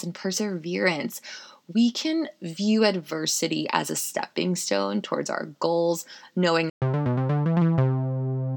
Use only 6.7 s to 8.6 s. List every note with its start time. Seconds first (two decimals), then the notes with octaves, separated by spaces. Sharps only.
6.82 C3
6.94 D3
7.06 B2
7.17 C3
7.29 D3
7.46 E3
7.57 F3
7.61 E3
7.78 C3